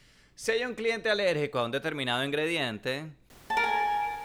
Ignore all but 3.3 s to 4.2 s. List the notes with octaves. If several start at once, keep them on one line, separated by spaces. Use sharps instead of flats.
A5
A#4
G#5